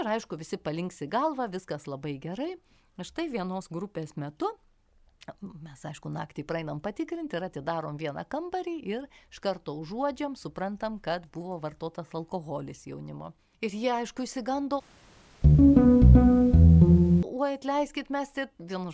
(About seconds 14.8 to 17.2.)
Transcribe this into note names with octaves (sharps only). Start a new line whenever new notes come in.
D2
C#4
B3
B1
B3
E2
F3